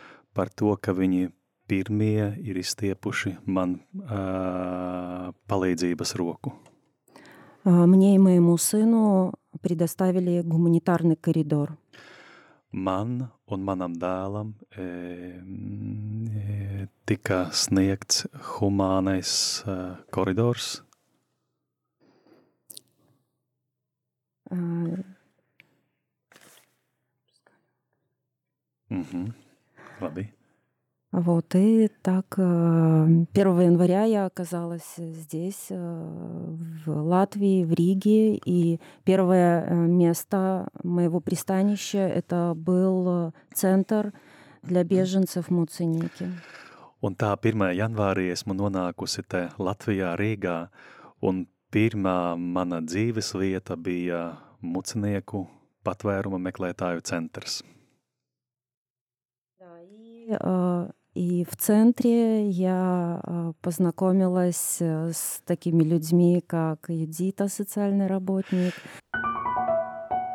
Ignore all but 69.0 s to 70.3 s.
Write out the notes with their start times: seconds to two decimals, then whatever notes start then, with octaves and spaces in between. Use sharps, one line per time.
69.14 F#6
69.24 D6
69.35 C#6
69.45 B5
69.56 F#5
69.68 E5
70.11 F#5